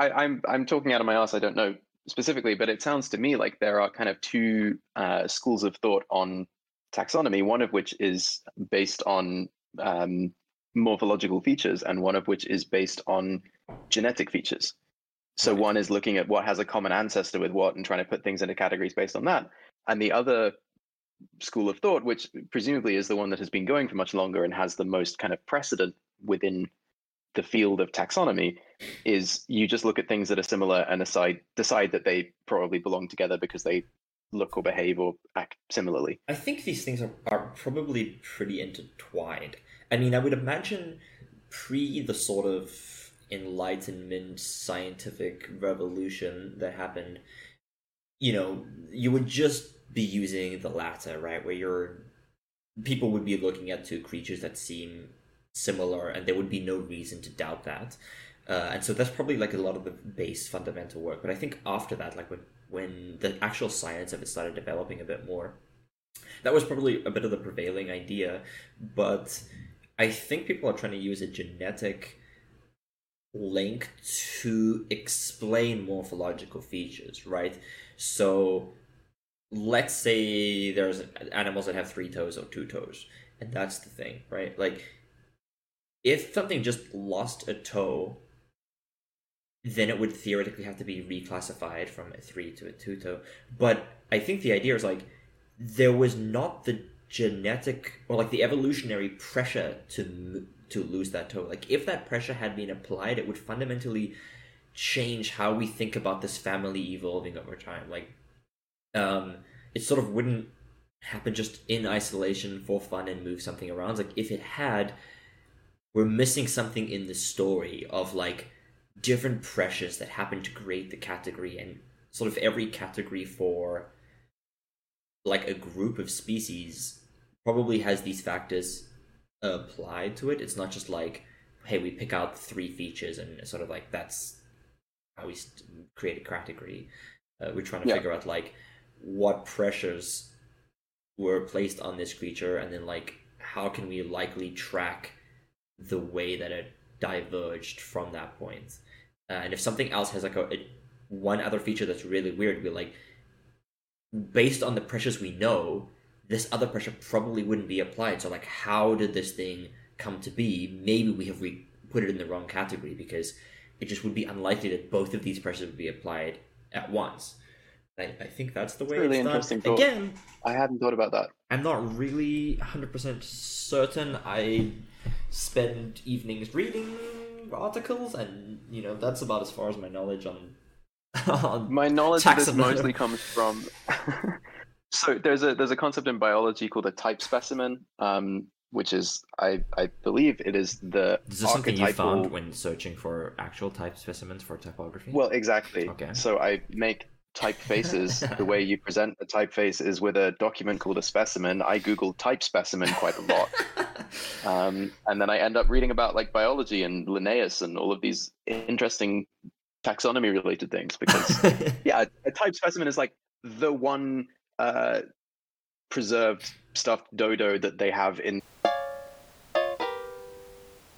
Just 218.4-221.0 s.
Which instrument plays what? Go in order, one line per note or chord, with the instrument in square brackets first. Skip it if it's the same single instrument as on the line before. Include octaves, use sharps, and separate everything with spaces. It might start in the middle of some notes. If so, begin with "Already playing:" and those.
[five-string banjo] C#5 D5 F5 G#5
F4 C#5 D#5
G4 A#4 B4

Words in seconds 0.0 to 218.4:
I, I'm I'm talking out of my ass. I don't know specifically, but it sounds to me like there are kind of two uh, schools of thought on taxonomy. One of which is based on um, morphological features, and one of which is based on genetic features. So Right. one is looking at what has a common ancestor with what and trying to put things into categories based on that, and the other school of thought, which presumably is the one that has been going for much longer and has the most kind of precedent within the field of taxonomy, is you just look at things that are similar and decide decide that they probably belong together because they look or behave or act similarly. I think these things are, are probably pretty intertwined. I mean, I would imagine pre the sort of enlightenment scientific revolution that happened, you know, you would just be using the latter, right? Where you're people would be looking at two creatures that seem similar and there would be no reason to doubt that. Uh, and so that's probably like a lot of the base fundamental work. But I think after that, like when when the actual science of it started developing a bit more, that was probably a bit of the prevailing idea. But I think people are trying to use a genetic link to explain morphological features, right? So let's say there's animals that have three toes or two toes, and that's the thing, right? Like if something just lost a toe, then it would theoretically have to be reclassified from a three to a two toe. But I think the idea is like there was not the genetic or like the evolutionary pressure to to lose that toe. Like if that pressure had been applied, it would fundamentally change how we think about this family evolving over time. Like um, it sort of wouldn't happen just in isolation for fun and move something around. Like if it had, we're missing something in the story of like different pressures that happen to create the category and sort of every category for like a group of species probably has these factors applied to it. It's not just like, hey, we pick out three features and sort of like that's how we create a category. Uh, we're trying to Yeah. figure out like what pressures were placed on this creature and then like how can we likely track the way that it diverged from that point uh, and if something else has like a, a one other feature that's really weird we're like based on the pressures we know this other pressure probably wouldn't be applied so like how did this thing come to be maybe we have re- put it in the wrong category because it just would be unlikely that both of these pressures would be applied at once I, I think that's the way really it's interesting thought. Again, I hadn't thought about that. I'm not really 100% certain. I spend evenings reading articles, and you know that's about as far as my knowledge on. on My knowledge of this mostly comes from. so there's a there's a concept in biology called a type specimen, um, which is I I believe it is the is this something you found when searching for actual type specimens for typography? Well, exactly. Okay. So I make typefaces. the way you present a typeface is with a document called a specimen. I Google type specimen quite a lot. um, and then I end up reading about like biology and Linnaeus and all of these interesting taxonomy related things because yeah, a, a type specimen is like the one uh, preserved stuffed dodo that they have in